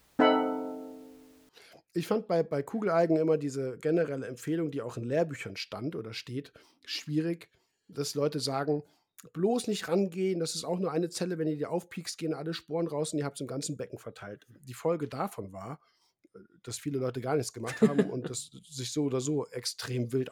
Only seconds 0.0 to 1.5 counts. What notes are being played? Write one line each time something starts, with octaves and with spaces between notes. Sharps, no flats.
C4 D#4 A4 E5 F#5 B5